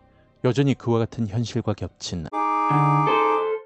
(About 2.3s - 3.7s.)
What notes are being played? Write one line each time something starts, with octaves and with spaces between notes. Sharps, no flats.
D#4 G#4 D6
D3
A4 C5